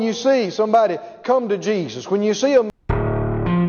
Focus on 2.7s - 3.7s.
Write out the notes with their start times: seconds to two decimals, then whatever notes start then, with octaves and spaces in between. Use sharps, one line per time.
2.89 D1
3.46 F3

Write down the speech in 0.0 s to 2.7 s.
you see somebody come to Jesus, when you see them